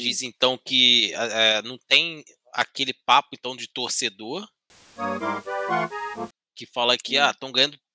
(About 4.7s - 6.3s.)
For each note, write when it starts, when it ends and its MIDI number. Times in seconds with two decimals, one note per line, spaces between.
4.98 5.17 43
4.98 5.17 58
4.98 5.17 73
4.98 5.17 87
5.21 5.38 44
5.21 5.38 55
5.21 5.38 64
5.21 5.38 70
5.21 5.38 84
5.21 5.38 86
5.47 5.69 67
5.47 5.69 71
5.47 5.69 74
5.69 5.84 52
5.69 5.84 57
5.69 5.84 65
5.69 5.84 78
5.69 5.84 84
5.69 5.84 85
5.91 6.13 68
5.91 6.13 80
5.91 6.13 82
6.16 6.24 44
6.16 6.24 53
6.16 6.24 57
6.16 6.24 58